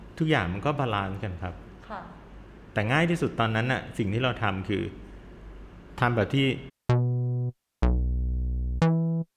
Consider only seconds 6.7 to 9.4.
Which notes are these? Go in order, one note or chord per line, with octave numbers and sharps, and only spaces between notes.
B2
B1
E3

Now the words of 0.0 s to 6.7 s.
ทุกอย่างมันก็ balance กันครับ ค่ะแต่ง่ายที่สุดตอนนั้นน่ะ สิ่งที่เราทำคือทำแบบที่